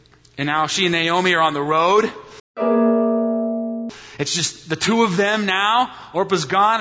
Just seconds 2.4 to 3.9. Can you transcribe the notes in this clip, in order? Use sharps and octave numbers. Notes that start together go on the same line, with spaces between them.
A#3 G#4 A#4 B4 D5 E5